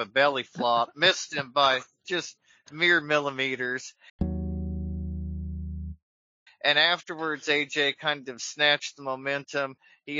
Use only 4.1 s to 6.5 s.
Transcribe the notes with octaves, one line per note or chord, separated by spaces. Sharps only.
D#2 F#3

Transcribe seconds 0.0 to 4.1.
a belly flop. Missed him by just mere millimeters.